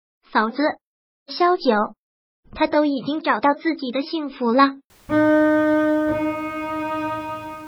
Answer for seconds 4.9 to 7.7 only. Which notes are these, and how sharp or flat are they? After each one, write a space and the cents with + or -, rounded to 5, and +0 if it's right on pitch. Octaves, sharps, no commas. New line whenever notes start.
D#4 -30
D#4 +0